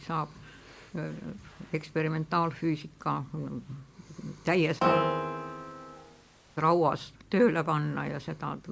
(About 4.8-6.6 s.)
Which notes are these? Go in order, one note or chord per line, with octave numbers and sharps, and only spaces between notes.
E2 D#3 C4 E6